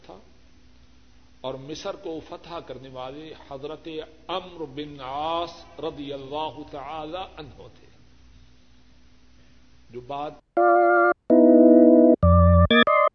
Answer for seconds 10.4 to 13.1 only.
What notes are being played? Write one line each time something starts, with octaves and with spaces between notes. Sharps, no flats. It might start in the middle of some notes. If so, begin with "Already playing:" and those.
F4 D5 F5
B3 D#4 E4
F2 D5
A#3 D#5 D6 G#6 A6
D5 D#5 C6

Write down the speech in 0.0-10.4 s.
تھا اور مصر کو فتح کرنے والے حضرت امر بن عاص رضی اللہ تعالی عنہ تھے۔ جو بات